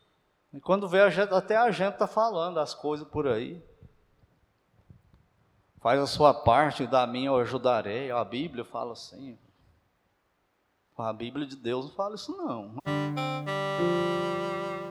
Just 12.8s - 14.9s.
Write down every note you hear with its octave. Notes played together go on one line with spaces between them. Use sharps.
D3 G3
C4
G3
F3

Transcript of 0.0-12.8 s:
E quando vê, a gente, até a gente está falando as coisas por aí. Faz a sua parte, da minha eu ajudarei. A Bíblia fala assim. A Bíblia de Deus não fala isso não.